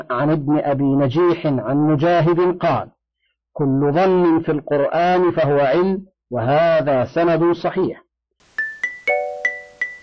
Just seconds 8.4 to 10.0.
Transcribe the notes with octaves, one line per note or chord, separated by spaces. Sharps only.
A6
B6
B4 D5 F#5 C#7
B6
B6